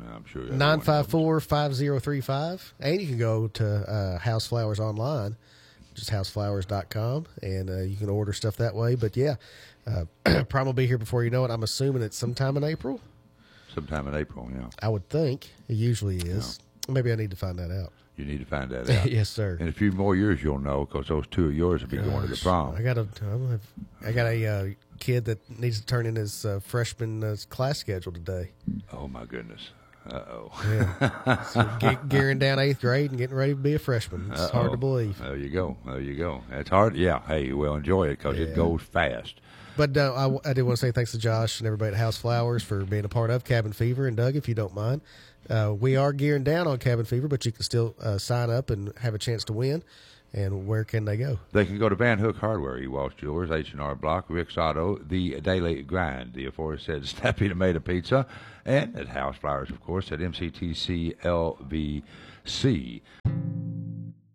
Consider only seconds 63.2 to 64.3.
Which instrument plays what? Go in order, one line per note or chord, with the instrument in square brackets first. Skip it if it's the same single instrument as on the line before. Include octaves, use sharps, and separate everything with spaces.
[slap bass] A2 C#3 E3 F3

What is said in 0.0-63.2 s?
And I'm sure everyone Nine five four five zero three five, and you can go to uh, House Flowers online, just houseflowers.com, and uh, you can order stuff that way. But yeah, uh, prom will be here before you know it. I'm assuming it's sometime in April. Sometime in April. Yeah, I would think it usually is. Maybe I need to find that out. you need to find that out. Yes, sir. In a few more years, you'll know because those two of yours will be going to the Gosh, prom. I got a, I got a uh, kid that needs to turn in his uh, freshman uh, class schedule today. Oh my goodness. Uh oh. Yeah. so ge- gearing down eighth grade and getting ready to be a freshman. It's hard to believe. There you go. There you go. It's hard. Yeah. Hey, well, enjoy it because Yeah. it goes fast. But uh, I, I did want to say thanks to Josh and everybody at House Flowers for being a part of Cabin Fever. And Doug, if you don't mind, uh, we are gearing down on Cabin Fever, but you can still uh, sign up and have a chance to win. And where can they go? They can go to Van Hook Hardware, Ewalls Jewelers, H&R Block, Rick's Auto, The Daily Grind, the aforesaid Snappy Tomato Pizza, and at House Flowers, of course, at MCTC LVC.